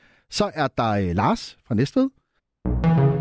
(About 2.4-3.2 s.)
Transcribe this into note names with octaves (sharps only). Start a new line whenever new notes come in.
B1
E3
C#3